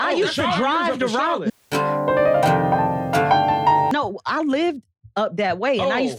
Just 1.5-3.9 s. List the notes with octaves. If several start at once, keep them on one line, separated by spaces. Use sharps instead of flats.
D3 G3 C4 F4
C5
D5
D#5
F5
F2 C3 D#3 G5
G5
A5
G2 D3 A3 D4 F5
G5
A5
A#5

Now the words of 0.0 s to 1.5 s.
I used to Charlotte. drive to was up in Raleigh.